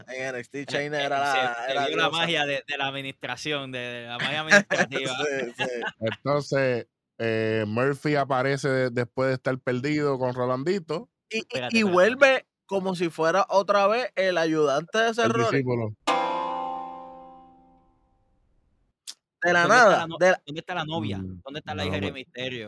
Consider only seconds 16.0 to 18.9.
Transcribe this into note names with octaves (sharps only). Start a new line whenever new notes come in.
E3 F3 G3 C4